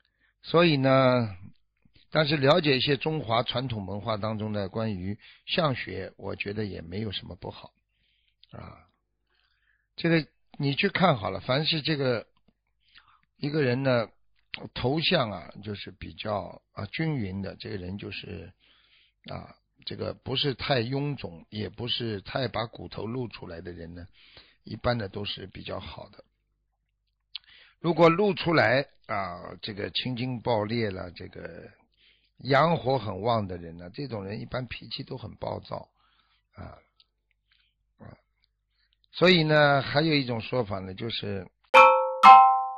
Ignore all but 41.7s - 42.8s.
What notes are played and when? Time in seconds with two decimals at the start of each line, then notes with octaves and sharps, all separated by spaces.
41.74 C5 A5 A#5 C#6 E6
42.23 G5 A#5 C6 D6 E6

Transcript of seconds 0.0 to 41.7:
所以呢，但是了解一些中华传统文化当中的关于相学，我觉得也没有什么不好啊。这个你去看好了，凡是这个一个人的头像啊，就是比较啊均匀的，这个人就是啊，这个不是太臃肿，也不是太把骨头露出来的人呢，一般的都是比较好的。如果露出来啊，这个青筋爆裂了，这个阳火很旺的人呢，这种人一般脾气都很暴躁啊，所以呢，还有一种说法呢，就是